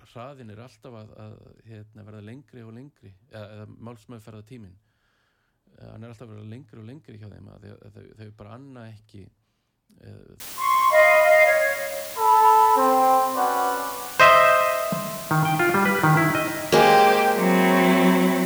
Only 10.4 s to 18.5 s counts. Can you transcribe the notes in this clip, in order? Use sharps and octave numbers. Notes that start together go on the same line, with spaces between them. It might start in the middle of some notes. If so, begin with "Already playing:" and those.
C6 C#6
D#5 F5 B5
D#5 F5
C#5
A4 B5
C4
C#4 F#4 B4 D5 F#5
C5 D#5 E5
D#3
G5
F4
G3
B4
D#3
E4
D#5
G#3 A#3 G4 C5
F#3 C4 E4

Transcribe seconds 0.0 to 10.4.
hraðin er alltaf að, að hérna, verða lengri og lengri eða, eða málsmeðferðar tímin hann er alltaf að verða lengri og lengri hjá þeim að þau, þau, bara anna ekki eða,